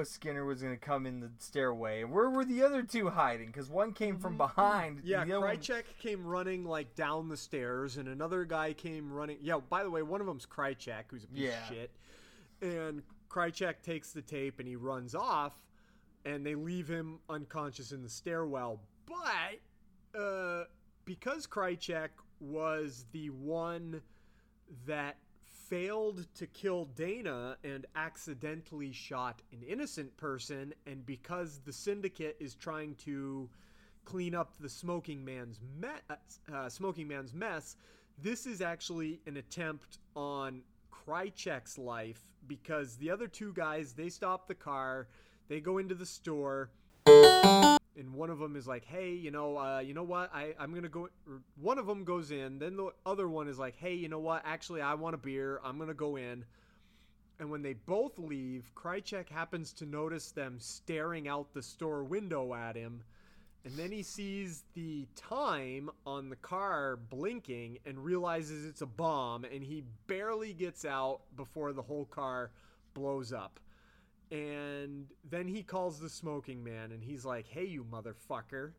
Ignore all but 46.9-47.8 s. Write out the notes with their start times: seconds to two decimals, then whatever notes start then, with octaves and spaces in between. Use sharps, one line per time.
47.07 D3
47.23 F#4
47.43 G3
47.62 D4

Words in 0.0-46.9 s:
Skinner was gonna come in the stairway? Where were the other two hiding? Because one came from behind. Mm-hmm. Yeah, the other one- came running like down the stairs, and another guy came running. Yeah, by the way, one of them's Krychek, who's a piece Yeah. of shit. And Krychek takes the tape and he runs off, and they leave him unconscious in the stairwell. But uh, because Krychek was the one that failed to kill Dana and accidentally shot an innocent person, and because the syndicate is trying to clean up the smoking man's me- uh, smoking man's mess, this is actually an attempt on Krychek's life because the other two guys they stop the car, they go into the store,